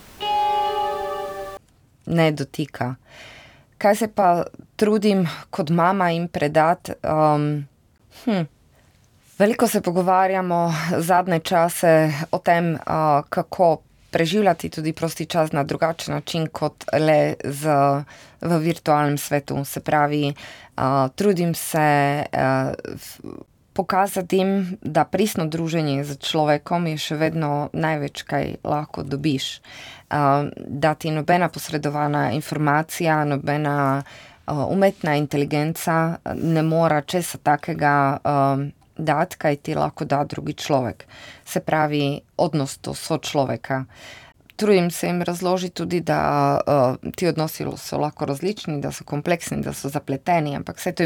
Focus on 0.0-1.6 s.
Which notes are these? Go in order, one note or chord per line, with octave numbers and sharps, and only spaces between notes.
G4 G#4 D5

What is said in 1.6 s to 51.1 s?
ne dotika. Kaj se pa trudim kot mama jim predati? Um, hm. Veliko se pogovarjamo zadnje čase o tem, uh, kako preživljati tudi prosti čas na drugačen način kot le z, v virtualnem svetu. Se pravi, uh, trudim se uh, pokazati jim, da pristno druženje z človekom je še vedno največ, kaj lahko dobiš. Uh, da ti nobena posredovana informacija, nobena uh, umetna inteligenca ne mora česa takega. Uh, dati, kaj ti lahko da drugi človek. Se pravi, odnos do sočloveka. Trudim se jim razložiti tudi, da uh, ti odnosi so lahko različni, da so kompleksni, da so zapleteni, ampak vse to